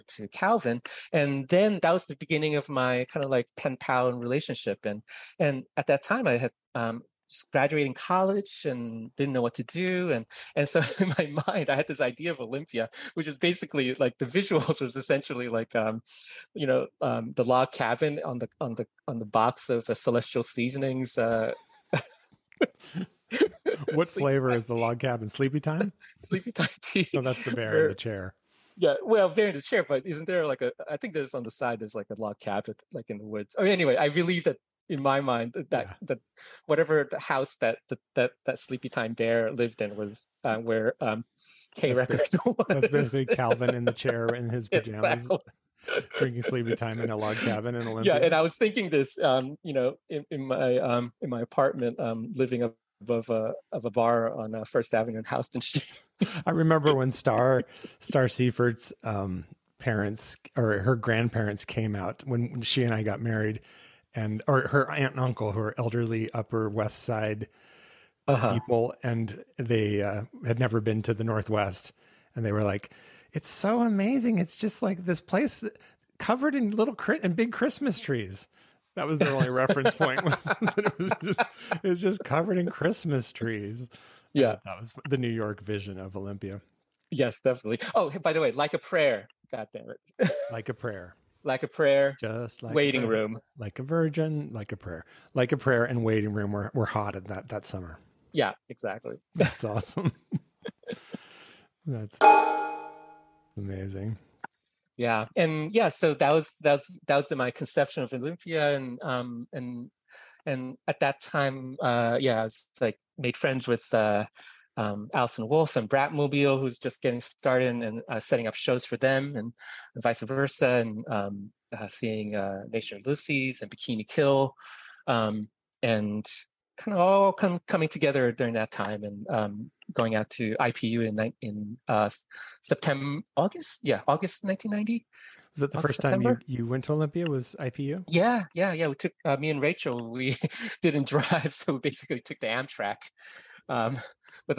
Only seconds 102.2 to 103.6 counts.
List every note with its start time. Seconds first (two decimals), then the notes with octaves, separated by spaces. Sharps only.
102.21 D#3 A4 G#5